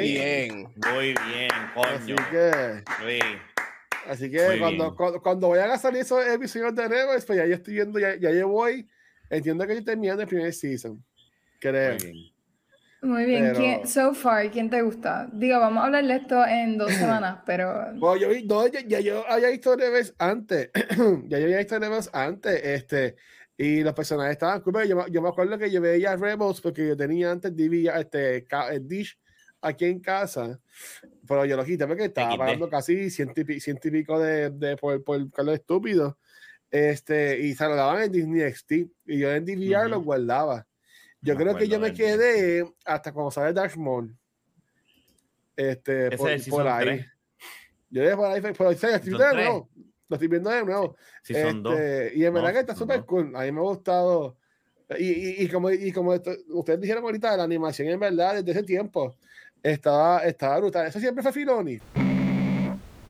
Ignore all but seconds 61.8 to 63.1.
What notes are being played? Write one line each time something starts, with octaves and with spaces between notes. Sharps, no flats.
C#3 F#3 G3 C4